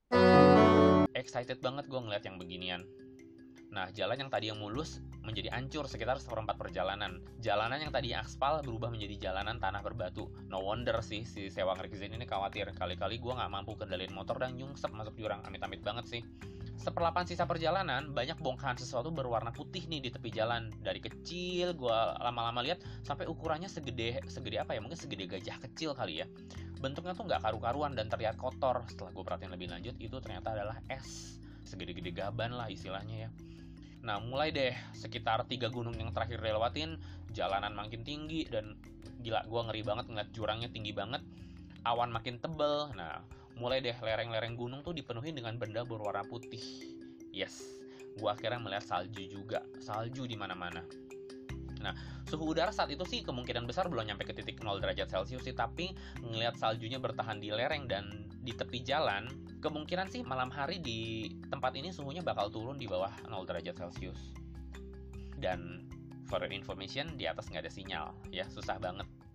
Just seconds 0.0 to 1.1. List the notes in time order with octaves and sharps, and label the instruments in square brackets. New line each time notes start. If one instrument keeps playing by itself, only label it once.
[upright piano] F#2 [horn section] B3
[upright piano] D3
[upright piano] F#2 [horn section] A3
[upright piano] D4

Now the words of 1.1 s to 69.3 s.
Excited banget gue ngeliat yang beginian. Nah, jalan yang tadi yang mulus menjadi hancur sekitar seperempat perjalanan. Jalanan yang tadinya aspal berubah menjadi jalanan tanah berbatu. No wonder sih si Sewang Rizin ini khawatir. Kali-kali gue nggak mampu kendalin motor dan nyungsep masuk jurang. Amit-amit banget sih. Seperlapan sisa perjalanan, banyak bongkahan sesuatu berwarna putih nih di tepi jalan. Dari kecil, gue lama-lama lihat sampai ukurannya segede segede apa ya? Mungkin segede gajah kecil kali ya. Bentuknya tuh nggak karu-karuan dan terlihat kotor. Setelah gue perhatiin lebih lanjut, itu ternyata adalah es. Segede-gede gaban lah istilahnya ya Nah, mulai deh sekitar tiga gunung yang terakhir dilewatin, jalanan makin tinggi dan gila gue ngeri banget ngeliat jurangnya tinggi banget, awan makin tebel. Nah, mulai deh lereng-lereng gunung tuh dipenuhi dengan benda berwarna putih. Yes, gue akhirnya melihat salju juga, salju di mana-mana. Nah, suhu udara saat itu sih kemungkinan besar belum nyampe ke titik 0 derajat Celcius sih, tapi ngelihat saljunya bertahan di lereng dan di tepi jalan, kemungkinan sih malam hari di tempat ini suhunya bakal turun di bawah 0 derajat Celcius. Dan for information di atas nggak ada sinyal, ya susah banget.